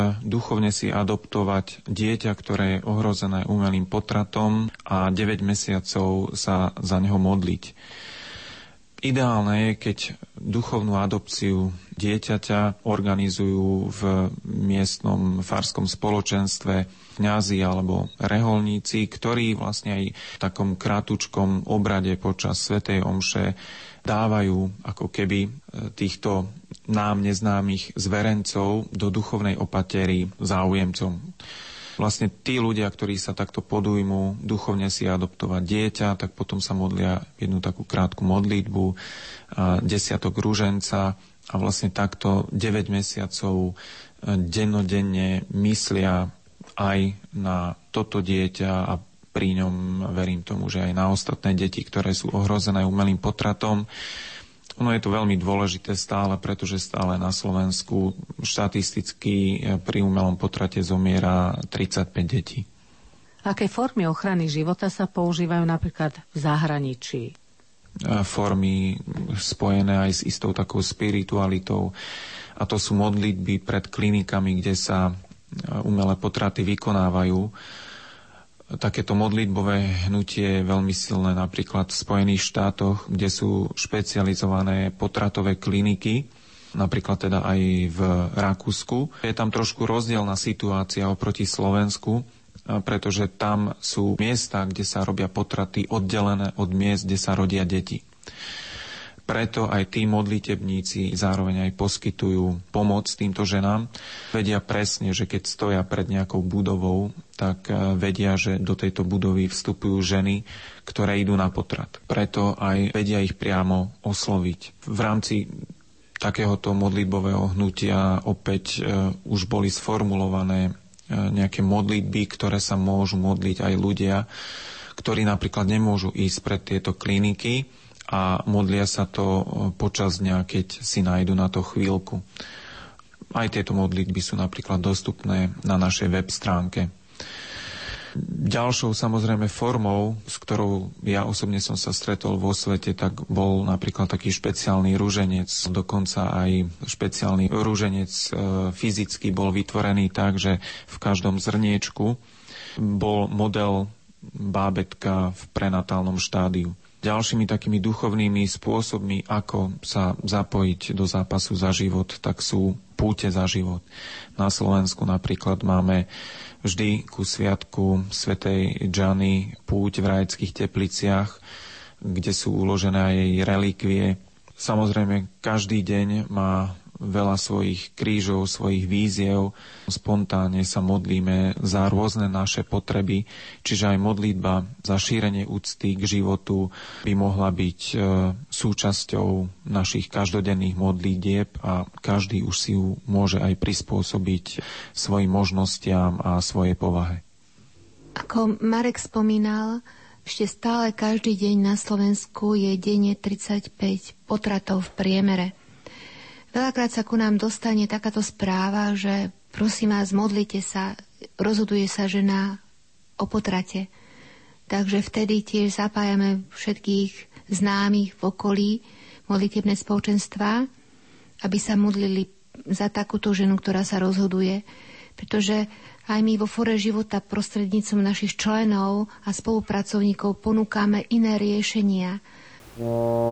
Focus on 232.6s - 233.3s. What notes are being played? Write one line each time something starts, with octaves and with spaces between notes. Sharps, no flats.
A#2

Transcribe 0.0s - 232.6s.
duchovne si adoptovať dieťa, ktoré je ohrozené umelým potratom a 9 mesiacov sa za neho modliť. Ideálne je, keď duchovnú adopciu dieťaťa organizujú v miestnom farskom spoločenstve kňazi alebo reholníci, ktorí vlastne aj v takom krátučkom obrade počas Svetej Omše dávajú ako keby e, týchto nám neznámych zverencov do duchovnej opatery záujemcom. Vlastne tí ľudia, ktorí sa takto podujmú duchovne si adoptovať dieťa, tak potom sa modlia jednu takú krátku modlitbu, desiatok rúženca a vlastne takto 9 mesiacov e, dennodenne myslia aj na toto dieťa a pri ňom verím tomu, že aj na ostatné deti, ktoré sú ohrozené umelým potratom. Ono je to veľmi dôležité stále, pretože stále na Slovensku štatisticky eh, pri umelom potrate zomiera 35 detí. Aké formy ochrany života sa používajú napríklad v zahraničí? Formy spojené aj s istou takou spiritualitou. A to sú modlitby pred klinikami, kde sa eh, umelé potraty vykonávajú takéto modlitbové hnutie je veľmi silné napríklad v Spojených štátoch, kde sú špecializované potratové kliniky, napríklad teda aj v Rakúsku. Je tam trošku rozdielna situácia oproti Slovensku, pretože tam sú miesta, kde sa robia potraty oddelené od miest, kde sa rodia deti. Preto aj tí modlitebníci zároveň aj poskytujú pomoc týmto ženám. Vedia presne, že keď stoja pred nejakou budovou, tak e, vedia, že do tejto budovy vstupujú ženy, ktoré idú na potrat. Preto aj vedia ich priamo osloviť. V rámci takéhoto modlitbového hnutia opäť e, už boli sformulované nejaké modlitby, ktoré sa môžu modliť aj ľudia, ktorí napríklad nemôžu ísť pred tieto kliniky, a modlia sa to e, počas dňa, keď si nájdu na to chvíľku. Aj tieto modlitby sú napríklad dostupné na našej web stránke. Ďalšou samozrejme formou, s ktorou ja osobne som sa stretol vo svete, tak bol napríklad taký špeciálny rúženec. Dokonca aj špeciálny rúženec e, fyzicky bol vytvorený tak, že v každom zrniečku bol model bábetka v prenatálnom štádiu. Ďalšími takými duchovnými spôsobmi, ako sa zapojiť do zápasu za život, tak sú púte za život. Na Slovensku napríklad máme vždy ku sviatku svätej Džany púť v rajeckých tepliciach, kde sú uložené aj jej relikvie. Samozrejme, každý deň má veľa svojich krížov, svojich víziev. Spontánne sa modlíme za rôzne naše potreby, čiže aj modlitba za šírenie úcty k životu by mohla byť e, súčasťou našich každodenných modlídieb a každý už si ju môže aj prispôsobiť svojim možnostiam a svojej povahe. Ako Marek spomínal, ešte stále každý deň na Slovensku je denne 35 potratov v priemere. Veľakrát sa ku nám dostane takáto správa, že prosím vás, modlite sa, rozhoduje sa žena o potrate. Takže vtedy tiež zapájame všetkých známych v okolí modlitebné spoločenstva, aby sa modlili za takúto ženu, ktorá sa rozhoduje. Pretože aj my vo fore života prostrednícom našich členov a spolupracovníkov ponúkame iné riešenia.